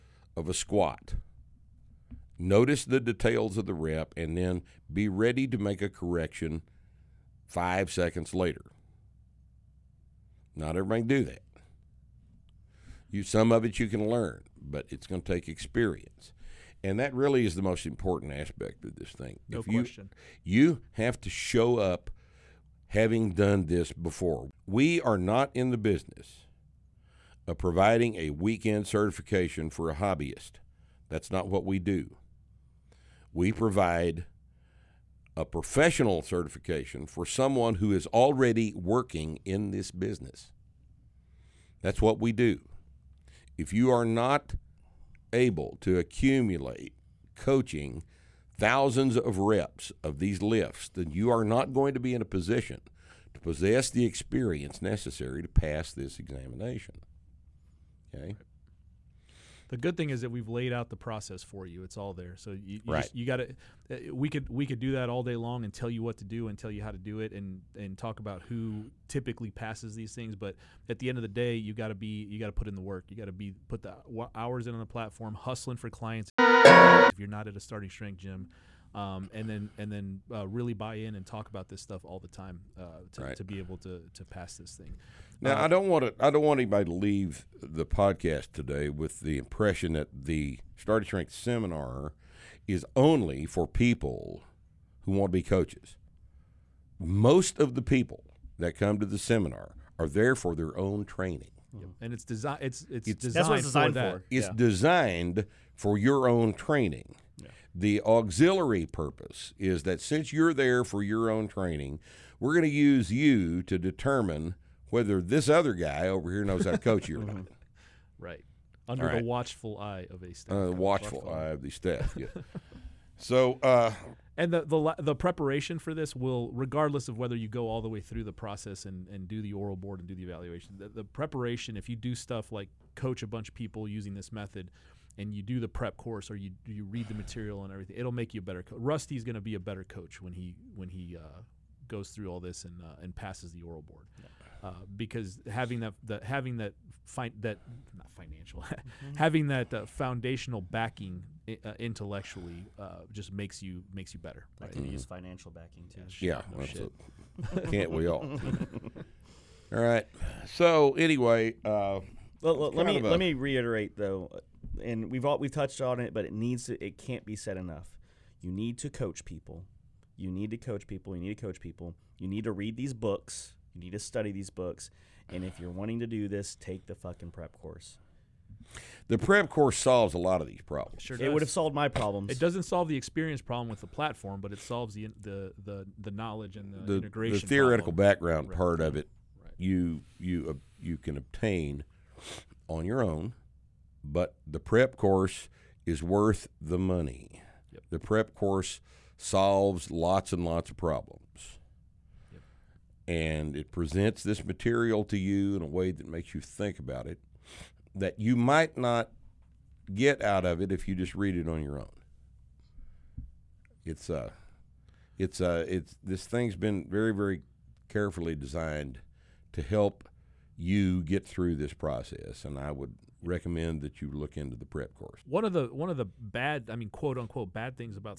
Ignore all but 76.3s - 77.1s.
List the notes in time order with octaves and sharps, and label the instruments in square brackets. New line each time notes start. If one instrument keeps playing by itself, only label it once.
[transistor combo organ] B3 A#4
[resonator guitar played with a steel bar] F2 E3 C#5